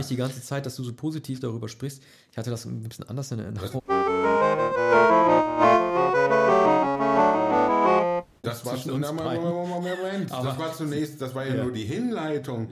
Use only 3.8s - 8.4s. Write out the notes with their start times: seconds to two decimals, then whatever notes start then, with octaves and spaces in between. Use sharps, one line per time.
3.88 F#2 G4
4.06 F#2 A4
4.23 G#3 A#4
4.41 D#3 C5
4.57 A#2 C5
4.75 A#2 B4
4.92 A3 A#4
5.09 F3 E4
5.26 A#2 D#4
5.44 A#2
5.61 A3 F4
5.79 F3
5.95 C#3 F#4
6.13 C#3 B4
6.30 A3 B4
6.47 F#3 G4
6.64 C#3 D#4
6.81 C#3 C#4
6.99 A3 C#4
7.16 F#3 D4
7.33 A2 D#4
7.50 B3 D4
7.68 G#3 E4
7.85 F3 F#4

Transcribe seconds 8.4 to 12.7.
Das, das war zu, na. Moment, Moment, Aber- das war zunächst, das war ja, Ja. nur die Hinleitung.